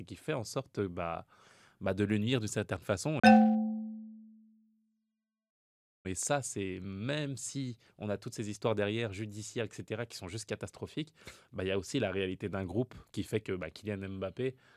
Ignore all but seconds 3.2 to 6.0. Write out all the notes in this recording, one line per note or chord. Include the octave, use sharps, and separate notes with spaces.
A3 C5 F#5 G5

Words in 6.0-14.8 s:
Et ça, c'est même si on a toutes ces histoires derrière, judiciaires, etc., qui sont juste catastrophiques, bah, il y a aussi la réalité d'un groupe qui fait que bah, Kylian Mbappé